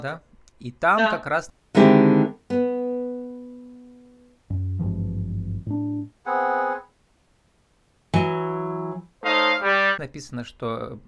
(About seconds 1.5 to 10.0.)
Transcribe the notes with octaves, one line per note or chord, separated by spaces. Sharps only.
D3 D#3 G#3 C4 E4 G4
B3
F#2
G#1 G2 E3 F3
A2 D4
B3 C4 G#4 F#5
E3 F#3
A3 D#4 C5 C#5 D#5 F5
G3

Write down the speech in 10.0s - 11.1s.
написано, что